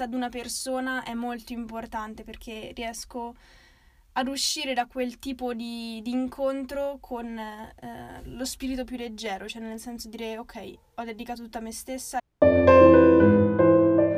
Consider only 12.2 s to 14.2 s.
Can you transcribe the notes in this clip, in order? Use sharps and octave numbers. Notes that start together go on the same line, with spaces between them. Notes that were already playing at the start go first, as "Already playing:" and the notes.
F2 D5
C5
E3
B4
G#2 B4
E3 C5
D5